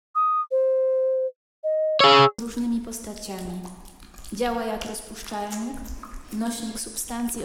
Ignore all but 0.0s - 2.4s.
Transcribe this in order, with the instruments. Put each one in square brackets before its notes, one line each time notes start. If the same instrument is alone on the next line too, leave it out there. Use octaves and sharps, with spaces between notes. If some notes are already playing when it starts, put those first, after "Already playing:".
[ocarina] D#6
C5
D#5
[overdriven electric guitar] G#4 C#5 [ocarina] E6